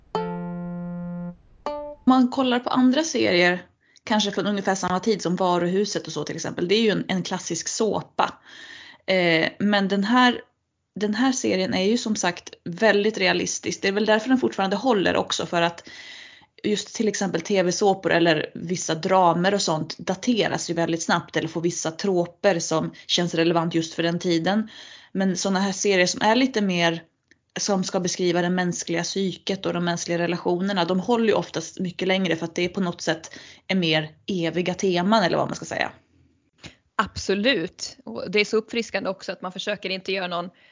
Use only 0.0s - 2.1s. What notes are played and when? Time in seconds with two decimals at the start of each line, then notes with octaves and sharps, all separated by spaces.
0.15 F3 A4
1.66 D4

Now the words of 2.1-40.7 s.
man kollar på andra serier, kanske från ungefär samma tid som Varuhuset och så till exempel. Det är ju en, en klassisk såpa. Eh, men den här, den här serien är ju som sagt väldigt realistisk. Det är väl därför den fortfarande håller också för att just till exempel tv-såpor eller vissa dramer och sånt dateras ju väldigt snabbt eller får vissa tråper som känns relevant just för den tiden. Men sådana här serier som är lite mer som ska beskriva det mänskliga psyket och de mänskliga relationerna, de håller ju oftast mycket längre för att det är på något sätt är mer eviga teman eller vad man ska säga. Absolut, och det är så uppfriskande också att man försöker inte göra någon